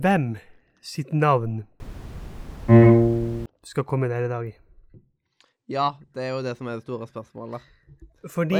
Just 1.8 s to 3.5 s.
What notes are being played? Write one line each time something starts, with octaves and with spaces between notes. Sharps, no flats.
A#2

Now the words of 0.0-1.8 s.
hvem sitt navn